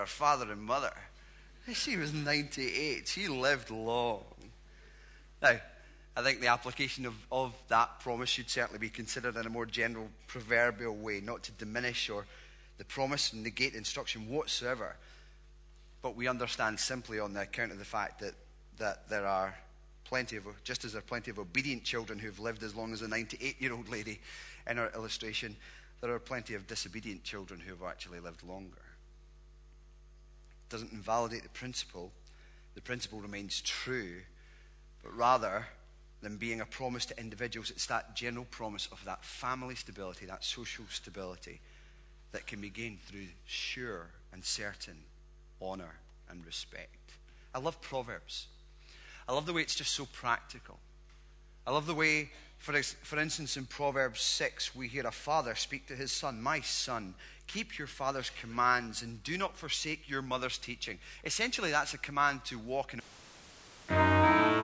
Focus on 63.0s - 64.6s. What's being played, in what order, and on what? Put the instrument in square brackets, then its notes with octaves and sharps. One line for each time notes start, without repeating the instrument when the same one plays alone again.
[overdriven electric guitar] F#2 [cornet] D#4
[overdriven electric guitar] A2 E4